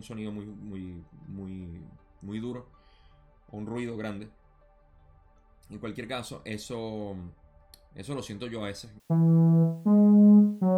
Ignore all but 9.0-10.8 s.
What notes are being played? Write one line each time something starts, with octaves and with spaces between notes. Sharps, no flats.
E3
G#3
F#3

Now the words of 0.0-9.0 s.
sonido muy, muy, muy, muy duro, o un ruido grande. En cualquier caso, eso, eso lo siento yo a veces